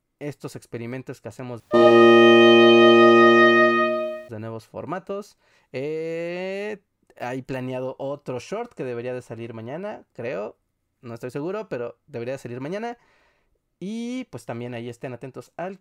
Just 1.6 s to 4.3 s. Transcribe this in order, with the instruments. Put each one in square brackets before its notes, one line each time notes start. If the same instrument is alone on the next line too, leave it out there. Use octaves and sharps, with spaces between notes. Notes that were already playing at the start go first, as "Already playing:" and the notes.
[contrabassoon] A#2 [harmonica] D#5